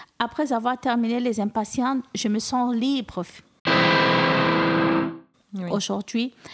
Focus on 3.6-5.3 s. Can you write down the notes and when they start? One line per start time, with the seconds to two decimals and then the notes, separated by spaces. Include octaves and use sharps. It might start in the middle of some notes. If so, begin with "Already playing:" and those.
3.67 E3 G#3 C4 E4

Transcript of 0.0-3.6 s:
Après avoir terminé Les Impatientes, je me sens libre